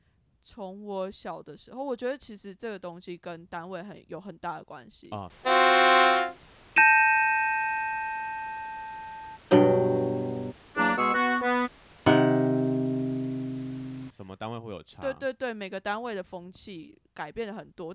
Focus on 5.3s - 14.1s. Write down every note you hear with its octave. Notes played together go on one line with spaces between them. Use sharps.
C4 F4 F#4
A5 G6 A#6 C#7 D#7 E7
G2 B2 F#3 G5
E2 F#3 A#3 D4
B2 G#3 B3 G#4 C#6 E6
B3 F#4
B3
C3 D#3 F#5